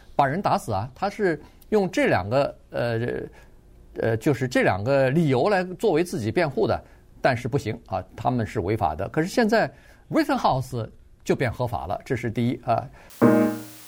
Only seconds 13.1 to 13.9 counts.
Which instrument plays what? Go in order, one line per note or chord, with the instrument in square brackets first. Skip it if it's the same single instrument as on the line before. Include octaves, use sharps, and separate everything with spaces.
[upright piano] A#2 G#3 D#4